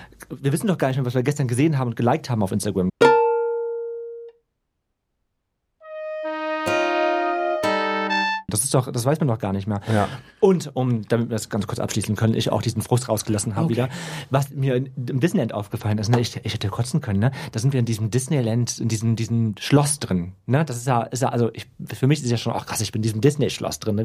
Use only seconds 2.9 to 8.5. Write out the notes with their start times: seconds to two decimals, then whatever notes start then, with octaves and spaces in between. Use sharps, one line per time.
3.02 A#4 A5
5.83 D#5
6.26 D#4
6.66 C#4 F4
7.63 G3 D#4 A4
8.10 A5